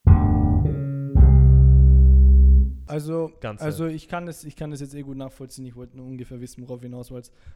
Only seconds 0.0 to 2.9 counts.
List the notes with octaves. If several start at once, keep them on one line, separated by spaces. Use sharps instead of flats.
E1 D2 G2 D3
C#3
C2 C3 F3 G#3